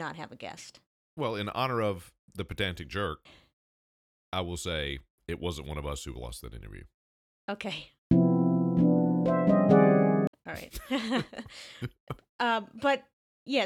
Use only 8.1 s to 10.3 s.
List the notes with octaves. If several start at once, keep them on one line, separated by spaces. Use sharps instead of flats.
C3 F3 B3 C4 E4
F3 B3 D4
C5 E5
G3 C#4 G4 D#5
D#3 G3 C4 G#4 D5 F#5